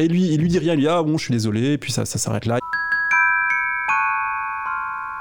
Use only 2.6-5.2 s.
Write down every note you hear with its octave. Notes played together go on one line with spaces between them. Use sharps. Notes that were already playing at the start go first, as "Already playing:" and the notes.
Already playing: B5 E6
G#6
G#6
B5 E6 G6 D7
C#7
A5 C#6 F#6 D#7
C6 F6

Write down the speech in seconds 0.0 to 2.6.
Et lui, il lui dit rien. Il lui dit ah bon, je suis désolé. Puis ça, ça s'arrête là.